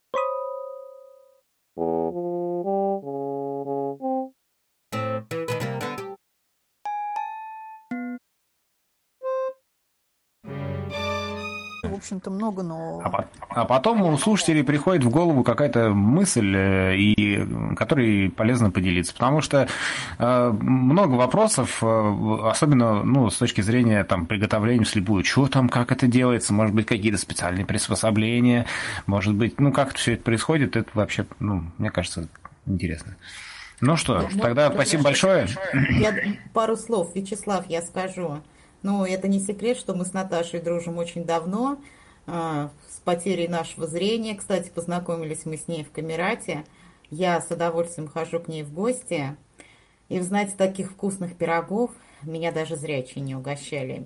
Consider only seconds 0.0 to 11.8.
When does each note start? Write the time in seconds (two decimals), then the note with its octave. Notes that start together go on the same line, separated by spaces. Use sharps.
0.14 C5 C#5 B5 D#6
1.77 E2
2.12 F3
2.64 G3
3.04 C#3
3.66 C#3
4.02 C4
4.92 A2 C4
5.31 E3
5.48 D#3 F3 B4
5.60 C3 G3 A#3
5.81 D3 B3
5.98 G4
6.85 G#5
7.16 A5
7.91 B3
9.23 C5
10.46 F#2 C#3 G3
10.92 F#2 G#3 D5 A5 D6
11.38 D#6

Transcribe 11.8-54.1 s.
И, в общем-то, много нового. А, а потом у слушателей приходит в голову какая-то мысль, э, и, которой полезно поделиться. Потому что э, много вопросов, э, особенно ну, с точки зрения там, приготовления вслепую. Что там, как это делается? Может быть, какие-то специальные приспособления? Может быть, ну, как все это происходит? Это вообще, ну, мне кажется, интересно. Ну что, ну, тогда спасибо большое. Я пару слов, Вячеслав, я скажу. Но это не секрет, что мы с Наташей дружим очень давно. А, с потерей нашего зрения, кстати, познакомились мы с ней в Камерате. Я с удовольствием хожу к ней в гости. И, знаете, таких вкусных пирогов меня даже зрячие не угощали.